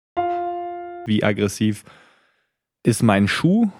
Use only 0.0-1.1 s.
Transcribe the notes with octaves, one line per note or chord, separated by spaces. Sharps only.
F4 F5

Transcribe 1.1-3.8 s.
Wie aggressiv ist mein Schuh?